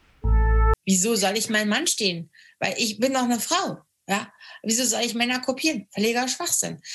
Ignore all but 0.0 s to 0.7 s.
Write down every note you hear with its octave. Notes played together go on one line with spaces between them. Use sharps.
A1 A4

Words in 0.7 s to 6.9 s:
Wieso soll ich meinen Mann stehen? Weil ich bin doch eine Frau. Ja? Wieso soll ich Männer kopieren? Verleger Schwachsinn.